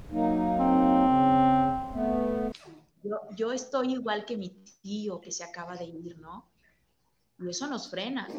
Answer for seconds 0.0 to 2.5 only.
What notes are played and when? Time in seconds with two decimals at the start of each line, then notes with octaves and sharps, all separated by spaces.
0.11 F#3 A#3 D#4
0.59 C4
1.05 C#3
1.93 A3 B3